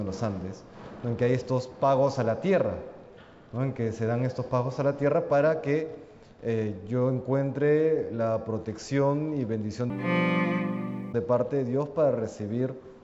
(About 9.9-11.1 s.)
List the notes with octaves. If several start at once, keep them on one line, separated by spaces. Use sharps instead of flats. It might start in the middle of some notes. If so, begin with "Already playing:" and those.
Already playing: B2 G3 D4
F3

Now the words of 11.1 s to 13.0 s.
de parte de Dios para recibir